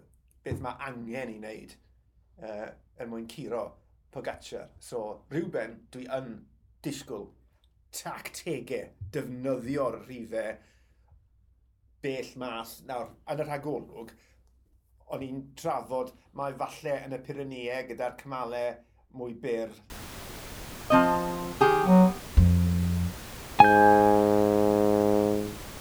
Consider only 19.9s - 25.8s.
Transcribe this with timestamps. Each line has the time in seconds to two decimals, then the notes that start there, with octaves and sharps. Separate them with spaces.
20.90 F3 C4 D#5
21.61 D#3 G4 G#4
21.86 F#3 B3
22.37 F2
23.60 G#2 G#5 G6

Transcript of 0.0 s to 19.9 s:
beth mae angen i wneud uh, er mwyn curo Pogacar. So, rhywben dwi yn disgwyl tactegau, defnyddio'r rhifau bell mas. Nawr, yn y rhagolwg, o'n i'n trafod mae falle yn y Pyrenee gyda'r cymalau mwy byr,